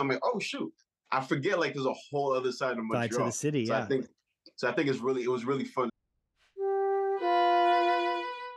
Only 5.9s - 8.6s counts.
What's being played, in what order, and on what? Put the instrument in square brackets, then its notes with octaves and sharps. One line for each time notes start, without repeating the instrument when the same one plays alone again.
[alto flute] G4
[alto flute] F4 [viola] B4